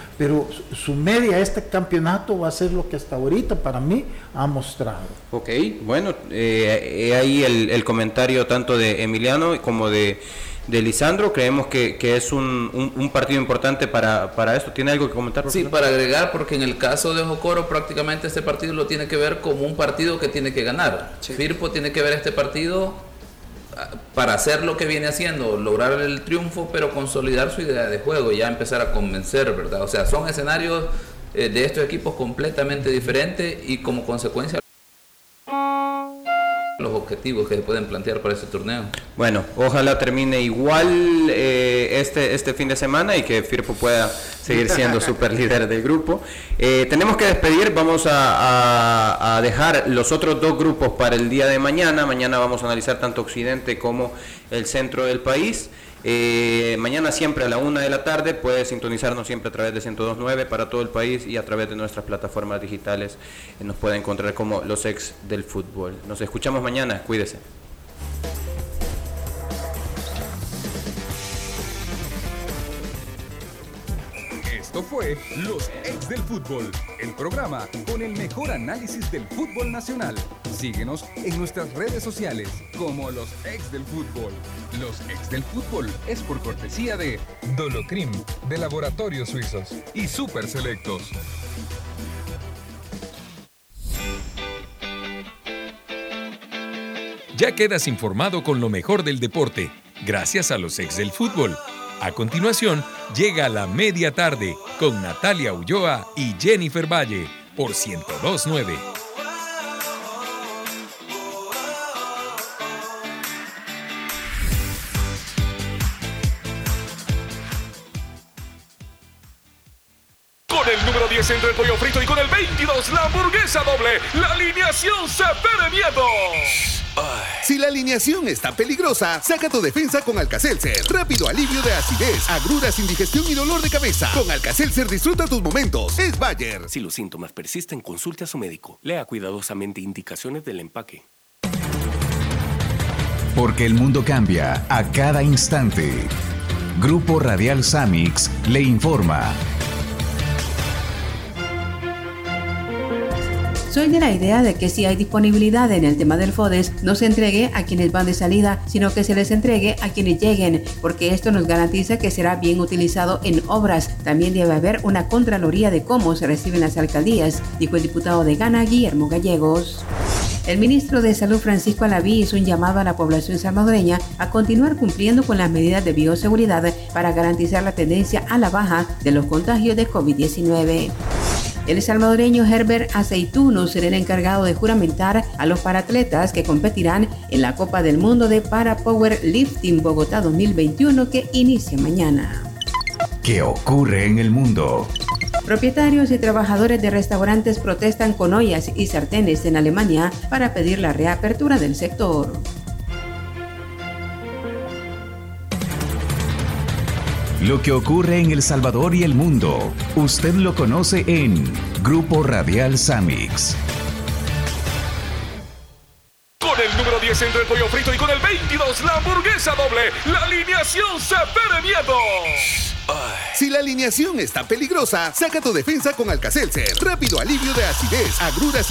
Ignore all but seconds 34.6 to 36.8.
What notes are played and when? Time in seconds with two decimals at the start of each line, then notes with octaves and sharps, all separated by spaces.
35.48 C#4
36.26 F5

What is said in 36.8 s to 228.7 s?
los objetivos que se pueden plantear para este torneo. Bueno, ojalá termine igual eh, este, este fin de semana y que Firpo pueda seguir siendo super líder del grupo. Eh, tenemos que despedir, vamos a, a- a dejar los otros dos grupos para el día de mañana. Mañana vamos a analizar tanto Occidente como el centro del país. Eh, mañana siempre a la una de la tarde puede sintonizarnos siempre a través de 102.9 para todo el país y a través de nuestras plataformas digitales eh, nos puede encontrar como los ex del fútbol. Nos escuchamos mañana, cuídese. Esto fue Los Ex del Fútbol, el programa con el mejor análisis del fútbol nacional. Síguenos en nuestras redes sociales como Los Ex del Fútbol. Los Ex del Fútbol es por cortesía de Dolocrim, de Laboratorios Suizos y Super Selectos. Ya quedas informado con lo mejor del deporte, gracias a los ex del fútbol. A continuación, llega la media tarde con Natalia Ulloa y Jennifer Valle por 1029. El número 10 entre el pollo frito y con el 22 la hamburguesa doble. La alineación se pone miedo. Si la alineación está peligrosa, saca tu defensa con Alcacelser. Rápido alivio de acidez, agruras, indigestión y dolor de cabeza. Con Alcacelser disfruta tus momentos. Es Bayer. Si los síntomas persisten, consulte a su médico. Lea cuidadosamente indicaciones del empaque. Porque el mundo cambia a cada instante. Grupo Radial Samix le informa. Soy de la idea de que si hay disponibilidad en el tema del FODES, no se entregue a quienes van de salida, sino que se les entregue a quienes lleguen, porque esto nos garantiza que será bien utilizado en obras. También debe haber una contraloría de cómo se reciben las alcaldías, dijo el diputado de Gana, Guillermo Gallegos. El ministro de Salud Francisco Alaví hizo un llamado a la población salvadoreña a continuar cumpliendo con las medidas de bioseguridad para garantizar la tendencia a la baja de los contagios de COVID-19. El salvadoreño Herbert Aceituno será el encargado de juramentar a los paratletas que competirán en la Copa del Mundo de Para Power Lifting Bogotá 2021 que inicia mañana. ¿Qué ocurre en el mundo? Propietarios y trabajadores de restaurantes protestan con ollas y sartenes en Alemania para pedir la reapertura del sector. Lo que ocurre en El Salvador y el mundo. Usted lo conoce en Grupo Radial Samix. Con el número 10 entre el pollo frito y con el 22 la hamburguesa doble. La alineación se pone miedo. Si la alineación está peligrosa, saca tu defensa con Alcacelser. Rápido alivio de acidez, agruras,